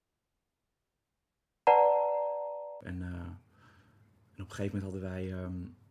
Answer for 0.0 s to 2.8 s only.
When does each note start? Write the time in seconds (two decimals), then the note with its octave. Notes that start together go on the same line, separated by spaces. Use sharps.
1.67 B4 D5 F#5 A5 A#5